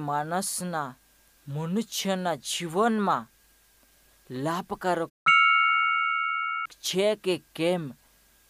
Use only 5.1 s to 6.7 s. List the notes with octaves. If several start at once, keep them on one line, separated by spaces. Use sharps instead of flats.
E6 F6 C#7 F7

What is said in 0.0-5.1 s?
માણસના, મનુષ્યના જીવનમાં લાભકારક